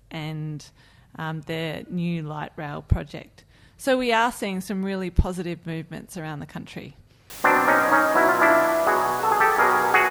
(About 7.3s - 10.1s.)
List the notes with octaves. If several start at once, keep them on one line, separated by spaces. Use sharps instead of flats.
B2 F#3 C4 D4
C#4 D#4
C#4 D#4
B2 F#3 E4
F4
D4 E4
B2 F#3 F#4 G#4
A4
G#4
G4 A4
B2 F#3 G#4 A#4
F#4 G#4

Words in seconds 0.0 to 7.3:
and um, their new light rail project. So we are seeing some really positive movements around the country.